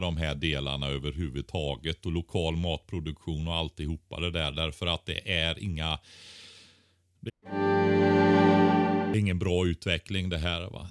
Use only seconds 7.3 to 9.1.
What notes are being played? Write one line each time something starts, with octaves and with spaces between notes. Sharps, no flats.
G2 F3 A3 D4 G4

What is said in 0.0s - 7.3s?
de här delarna överhuvudtaget och lokal matproduktion och alltihopa det där. Därför att det är inga Det